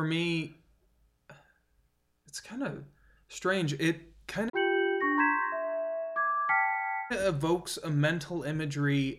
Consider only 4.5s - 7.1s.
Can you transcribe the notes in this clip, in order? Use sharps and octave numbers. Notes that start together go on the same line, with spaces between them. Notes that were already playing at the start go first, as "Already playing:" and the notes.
F4 G4 G5 G6 C#7 F#7
D4 C#6 A#6
A#5 C6 G6 G#6 B6 E7
E5
D6 G#6
G5 A5 F6 B6 C#7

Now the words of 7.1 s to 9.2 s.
of evokes a mental imagery